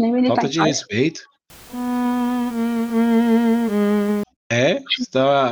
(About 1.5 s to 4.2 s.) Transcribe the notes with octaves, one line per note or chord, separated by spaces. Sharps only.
B3
A#3
A#3
G#3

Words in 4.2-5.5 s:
É? Você tá,